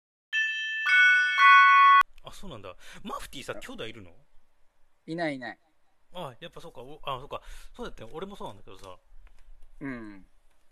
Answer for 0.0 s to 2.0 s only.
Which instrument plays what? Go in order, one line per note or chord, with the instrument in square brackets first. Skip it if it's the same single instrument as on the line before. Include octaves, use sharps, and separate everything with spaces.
[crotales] A6 E7 G7
D6 F#6 C#7
C#6 F#6 B6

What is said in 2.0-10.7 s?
あ、そうなんだ。マフティーさ、兄弟いるの？いないいない。あ、やっぱそうか。おあ、そうか。そうだったよ。俺もそうなんだけどさ。うん。